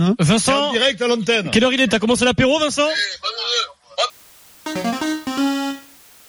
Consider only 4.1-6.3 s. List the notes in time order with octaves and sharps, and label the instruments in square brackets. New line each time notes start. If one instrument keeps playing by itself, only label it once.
[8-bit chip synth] D#4
F#3
A#3
C4
D#4
C4
C#4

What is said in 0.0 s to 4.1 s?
Hein en Vincent, direct à l'antenne. quelle heure il est? T'as commencé l'apéro, Vincent?